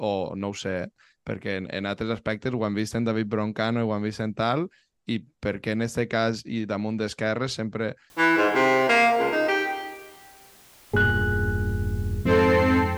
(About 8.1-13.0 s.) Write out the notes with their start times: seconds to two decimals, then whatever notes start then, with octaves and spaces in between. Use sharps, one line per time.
8.18 E3
8.37 G#2
8.55 C3
8.89 A#3
9.19 C#2
9.32 D#4
9.48 G4
10.93 E1 G2 A#2 G#4 F#6
12.25 F2 G#2 C4 A4 C7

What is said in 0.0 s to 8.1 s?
o no ho sé, perquè en, en altres aspectes ho hem vist en David Broncano i ho hem vist en tal, i per què en aquest cas i damunt d'esquerres sempre